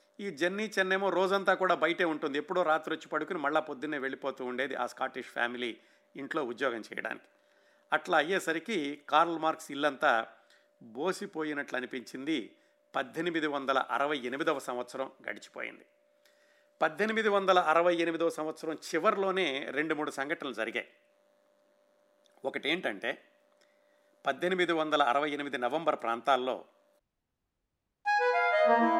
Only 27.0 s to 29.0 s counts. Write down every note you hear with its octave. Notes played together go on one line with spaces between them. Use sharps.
G#5
B4
F5
D#5
A#3
E4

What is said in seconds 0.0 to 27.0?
ఈ జెన్నీ చెన్నేమో రోజంతా కూడా బయటే ఉంటుంది. ఎప్పుడో రాత్రి వచ్చి పడుకుని మళ్ళా పొద్దున్నే వెళ్ళిపోతూ ఉండేది ఆ స్కాటిష్ ఫ్యామిలీ ఇంట్లో ఉద్యోగం చేయడానికి. అట్లా అయ్యేసరికి కార్ల్ మార్క్స్ ఇల్లంతా బోసిపోయినట్లు అనిపించింది పద్దెనిమిది వందల అరవై ఎనిమిదవ సంవత్సరం గడిచిపోయింది. పద్దెనిమిది వందల అరవై ఎనిమిదో సంవత్సరం చివరిలోనే రెండు మూడు సంఘటనలు జరిగాయి. ఒకటేంటంటే పద్దెనిమిది వందల అరవై ఎనిమిది నవంబర్ ప్రాంతాల్లో